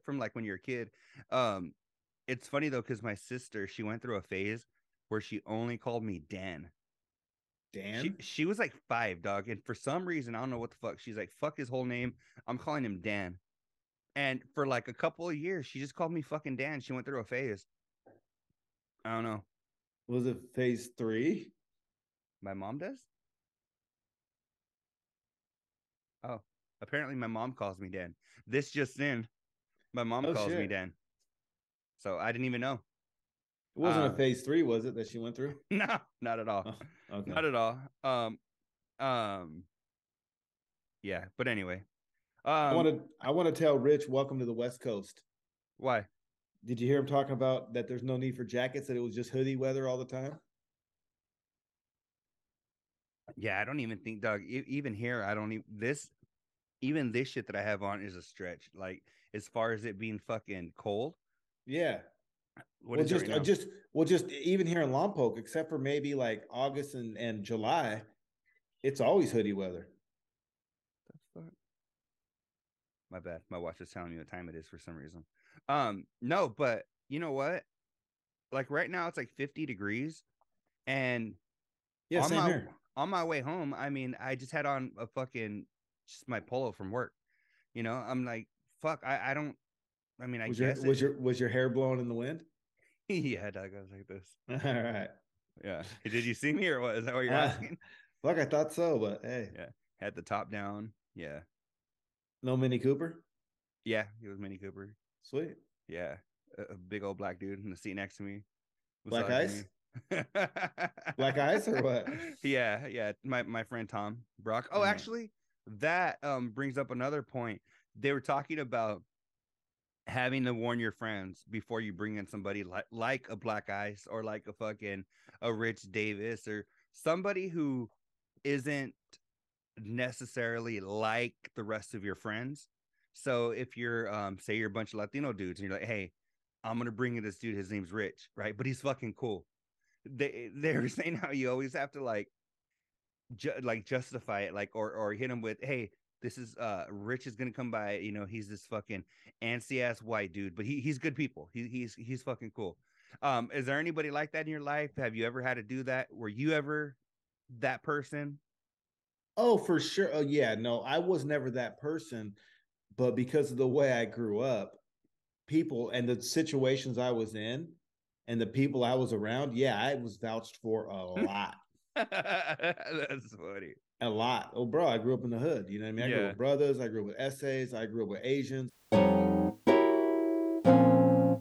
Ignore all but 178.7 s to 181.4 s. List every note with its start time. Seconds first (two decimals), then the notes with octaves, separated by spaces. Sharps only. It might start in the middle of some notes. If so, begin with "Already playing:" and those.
178.92 F2 G3 D#4 C#5 F#5
179.67 E4 F#4 G4 A#4 C#5 E5
180.64 A#2 F3 A#3 C4 C#4 F5